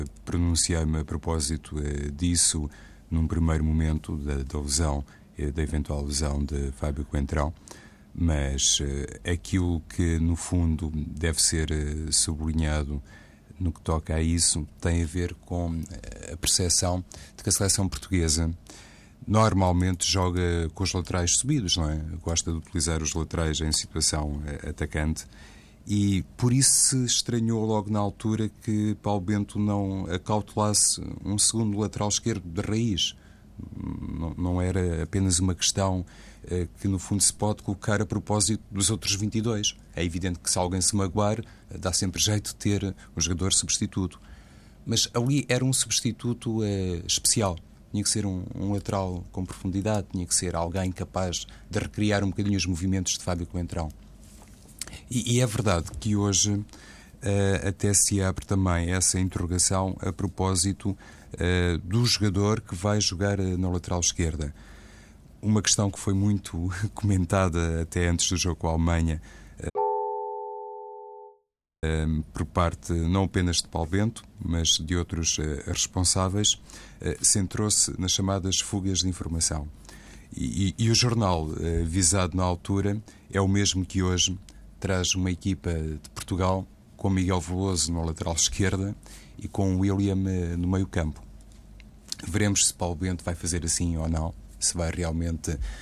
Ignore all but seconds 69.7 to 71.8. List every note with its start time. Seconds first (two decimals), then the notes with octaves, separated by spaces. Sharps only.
69.75 G#4 B4 G5 A5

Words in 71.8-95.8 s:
por parte não apenas de Paulo Bento, mas de outros responsáveis, centrou-se nas chamadas fugas de informação. E, e, o jornal uh, visado na altura é o mesmo que hoje traz uma equipa de Portugal com Miguel Veloso na lateral esquerda e com William uh, no meio campo. Veremos se Paulo Bento vai fazer assim ou não, se vai realmente